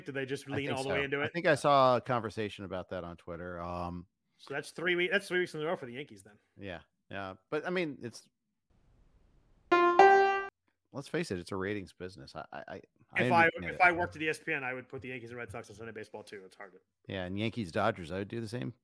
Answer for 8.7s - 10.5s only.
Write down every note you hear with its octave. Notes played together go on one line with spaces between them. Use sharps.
F4
G4